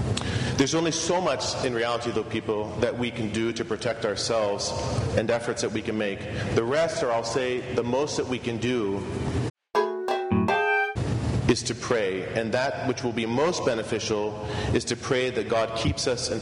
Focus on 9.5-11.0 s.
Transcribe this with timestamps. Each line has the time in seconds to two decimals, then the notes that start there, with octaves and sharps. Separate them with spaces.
9.75 A3 F#4 G#4 B5
10.08 C4 E5
10.32 F#2 A2
10.48 G4 G#4 D#5 F5 G5 A5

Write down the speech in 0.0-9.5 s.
There's only so much in reality, though, people, that we can do to protect ourselves and efforts that we can make. The rest, or I'll say the most that we can do,